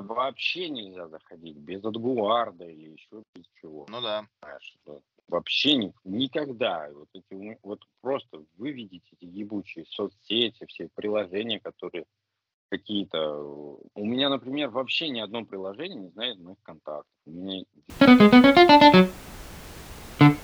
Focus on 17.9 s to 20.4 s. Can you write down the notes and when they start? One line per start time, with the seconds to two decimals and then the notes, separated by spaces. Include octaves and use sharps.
18.01 C#4
18.07 B3
18.20 G#3
18.33 B3
18.44 C#4
18.57 F4
18.69 D4
18.81 D4
18.94 F#3
20.21 D3